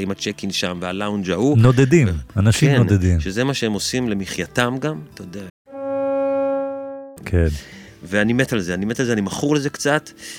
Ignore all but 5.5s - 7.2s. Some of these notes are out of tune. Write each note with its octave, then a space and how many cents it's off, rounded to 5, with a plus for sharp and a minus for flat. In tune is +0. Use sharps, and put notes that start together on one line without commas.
C#4 -20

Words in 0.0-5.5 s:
עם ה check in שם והלאונג' ההוא. נודדים, אנשים כן, נודדים. שזה מה שהם עושים למחייתם גם, אתה יודע.